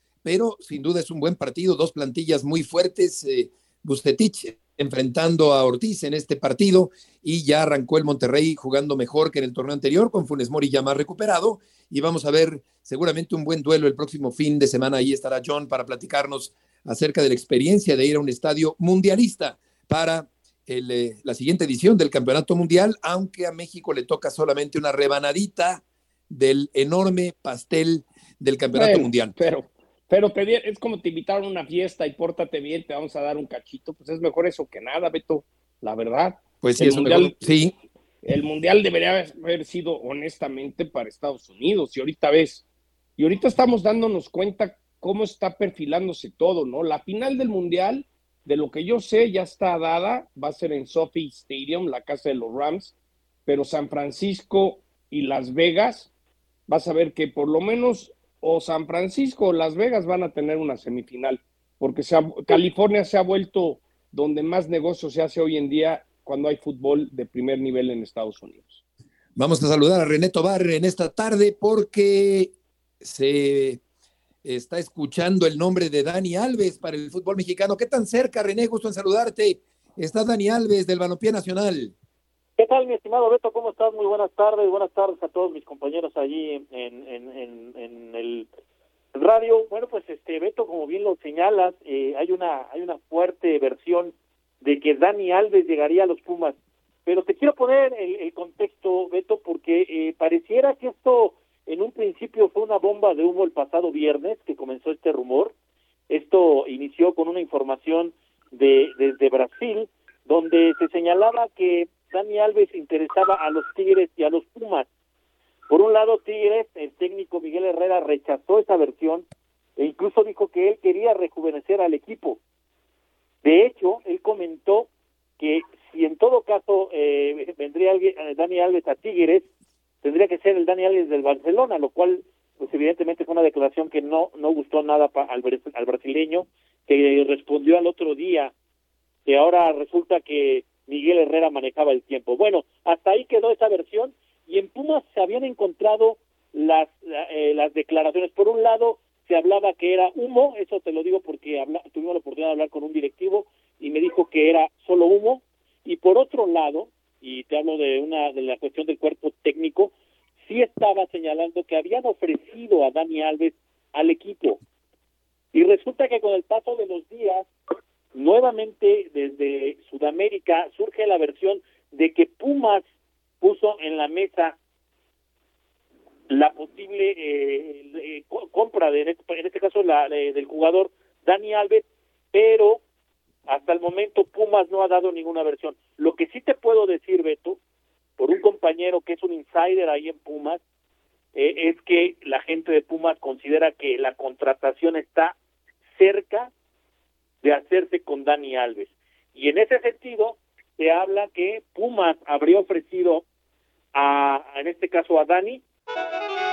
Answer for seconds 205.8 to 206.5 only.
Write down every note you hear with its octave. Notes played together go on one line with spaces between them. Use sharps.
A4 B4
E4 F#4
E4 F#4
G#4
G4
F#4 G#4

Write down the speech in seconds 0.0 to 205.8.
pero sin duda es un buen partido, dos plantillas muy fuertes. Eh, Bustetich enfrentando a Ortiz en este partido y ya arrancó el Monterrey jugando mejor que en el torneo anterior, con Funes Mori ya más recuperado y vamos a ver seguramente un buen duelo el próximo fin de semana. Ahí estará John para platicarnos acerca de la experiencia de ir a un estadio mundialista para eh, la siguiente edición del Campeonato Mundial, aunque a México le toca solamente una rebanadita del enorme pastel del Campeonato Mundial. Pero pero te, es como te invitaron a una fiesta y pórtate bien, te vamos a dar un cachito, pues es mejor eso que nada, Beto, la verdad. Pues sí, el mundial, sí. El mundial debería haber sido honestamente para Estados Unidos y ahorita ves, y ahorita estamos dándonos cuenta cómo está perfilándose todo, ¿no? La final del mundial, de lo que yo sé, ya está dada, va a ser en Sophie Stadium, la casa de los Rams, pero San Francisco y Las Vegas, vas a ver que por lo menos o San Francisco o Las Vegas van a tener una semifinal, porque California se ha vuelto donde más negocio se hace hoy en día cuando hay fútbol de primer nivel en Estados Unidos. Vamos a saludar a René Tobar en esta tarde porque se está escuchando el nombre de Dani Alves para el fútbol mexicano. ¿Qué tan cerca, René? Gusto en saludarte. Está Dani Alves del Balompié Nacional. ¿Qué tal, mi estimado Beto? ¿Cómo estás? Muy buenas tardes. Buenas tardes a todos mis compañeros allí en, el radio. Bueno, pues este Beto, como bien lo señalas, eh, hay una hay una fuerte versión de que Dani Alves llegaría a los Pumas. Pero te quiero poner el, contexto, Beto, porque eh, pareciera que esto en un principio fue una bomba de humo el pasado viernes que comenzó este rumor. Esto inició con una información de desde Brasil, donde se señalaba que Dani Alves interesaba a los Tigres y a los Pumas. Por un lado, Tigres, el técnico Miguel Herrera rechazó esa versión e incluso dijo que él quería rejuvenecer al equipo. De hecho, él comentó que si en todo caso eh, vendría eh, Dani Alves a Tigres, tendría que ser el Dani Alves del Barcelona, lo cual, pues evidentemente fue una declaración que no, no gustó nada al, al brasileño, que respondió al otro día que ahora resulta que Miguel Herrera manejaba el tiempo. Bueno, hasta ahí quedó esa versión y en Pumas se habían encontrado las, eh, las declaraciones. Por un lado, se hablaba que era humo, eso te lo digo porque tuvimos la oportunidad de hablar con un directivo y me dijo que era solo humo. Y por otro lado, y te hablo de una de la cuestión del cuerpo técnico, sí estaba señalando que habían ofrecido a Dani Alves al equipo. Y resulta que con el paso de los días nuevamente desde Sudamérica surge la versión de que Pumas puso en la mesa la posible eh, eh, compra de en este, este caso la del jugador Dani Alves, pero hasta el momento Pumas no ha dado ninguna versión. Lo que sí te puedo decir, Beto, por un compañero que es un insider ahí en Pumas, eh, es que la gente de Pumas considera que la contratación está cerca de hacerse con Dani Alves. Y en ese sentido, se habla que Pumas habría ofrecido a, en este caso a Dani,